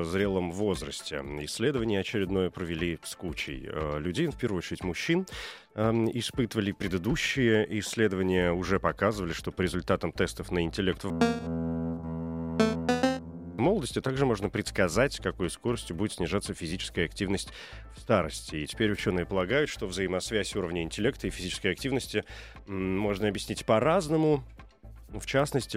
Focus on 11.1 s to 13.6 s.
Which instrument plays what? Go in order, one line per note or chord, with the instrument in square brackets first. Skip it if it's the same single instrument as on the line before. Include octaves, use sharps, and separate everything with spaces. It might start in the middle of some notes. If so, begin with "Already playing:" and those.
Already playing: [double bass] E2
[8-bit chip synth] A#3
[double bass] E2
E2
[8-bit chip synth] A3
B3
C4
[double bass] F2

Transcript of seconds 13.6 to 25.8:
молодости также можно предсказать, с какой скоростью будет снижаться физическая активность в старости. И теперь ученые полагают, что взаимосвязь уровня интеллекта и физической активности можно объяснить по-разному. Ну, В частности,